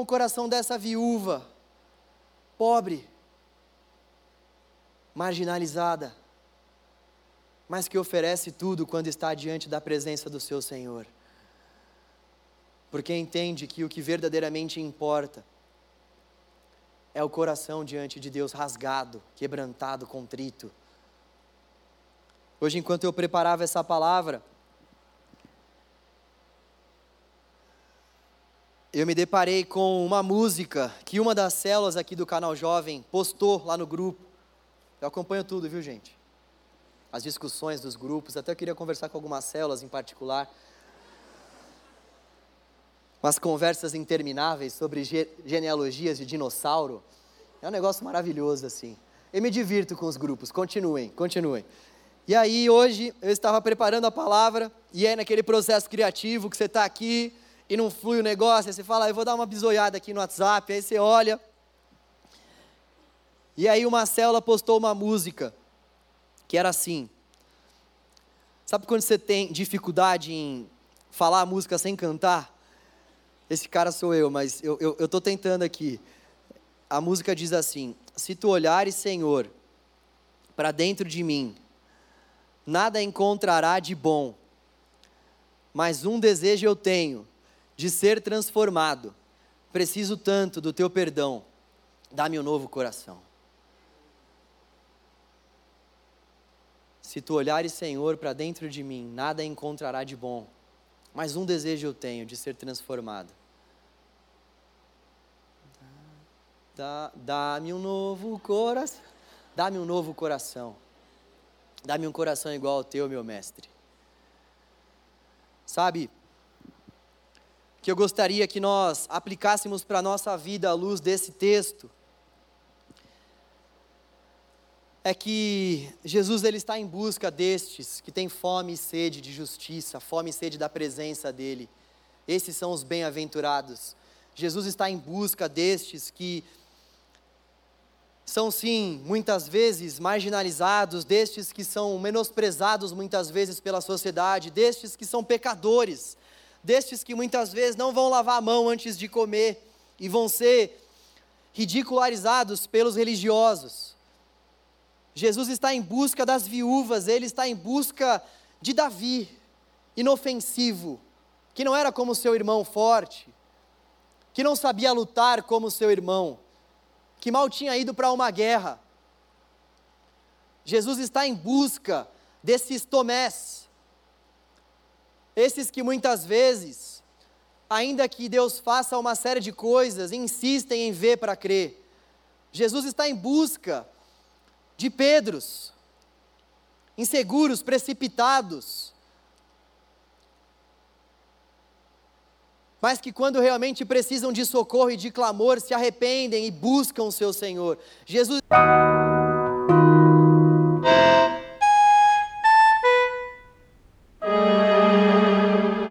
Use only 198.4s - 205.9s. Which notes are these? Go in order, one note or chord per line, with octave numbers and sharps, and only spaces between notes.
D#2 B2 F#3 B3 D#5 F#5 D#6
D#3 F4 B4 D#5
F1 E4 C5 A#5
G#5
A5
B4
G3 A3 G#4 D#5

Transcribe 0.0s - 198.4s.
o coração dessa viúva, pobre, marginalizada mas que oferece tudo quando está diante da presença do seu Senhor. Porque entende que o que verdadeiramente importa é o coração diante de Deus rasgado, quebrantado, contrito. Hoje, enquanto eu preparava essa palavra, eu me deparei com uma música que uma das células aqui do canal Jovem postou lá no grupo. Eu acompanho tudo, viu, gente? As discussões dos grupos, até eu queria conversar com algumas células em particular. umas conversas intermináveis sobre genealogias de dinossauro. É um negócio maravilhoso assim. Eu me divirto com os grupos. Continuem, continuem. E aí hoje eu estava preparando a palavra e é naquele processo criativo que você está aqui e não flui o negócio, aí você fala, ah, eu vou dar uma bisoiada aqui no WhatsApp, aí você olha. E aí uma célula postou uma música que era assim. Sabe quando você tem dificuldade em falar a música sem cantar? Esse cara sou eu, mas eu estou tentando aqui. A música diz assim: Se tu olhares, Senhor, para dentro de mim, nada encontrará de bom, mas um desejo eu tenho, de ser transformado. Preciso tanto do teu perdão, dá-me um novo coração. Se tu olhares, Senhor, para dentro de mim, nada encontrará de bom, mas um desejo eu tenho, de ser transformado. Dá-me um novo coração. Dá-me um novo coração. Dá-me um coração igual ao teu, meu mestre. Sabe, que eu gostaria que nós aplicássemos para a nossa vida à luz desse texto, é que Jesus ele está em busca destes que têm fome e sede de justiça, fome e sede da presença dele. Esses são os bem-aventurados. Jesus está em busca destes que são sim, muitas vezes marginalizados, destes que são menosprezados muitas vezes pela sociedade, destes que são pecadores, destes que muitas vezes não vão lavar a mão antes de comer e vão ser ridicularizados pelos religiosos. Jesus está em busca das viúvas, ele está em busca de Davi, inofensivo, que não era como seu irmão forte, que não sabia lutar como seu irmão, que mal tinha ido para uma guerra. Jesus está em busca desses tomés, esses que muitas vezes, ainda que Deus faça uma série de coisas, insistem em ver para crer. Jesus está em busca de Pedros, inseguros, precipitados, mas que quando realmente precisam de socorro e de clamor, se arrependem e buscam o seu Senhor. Jesus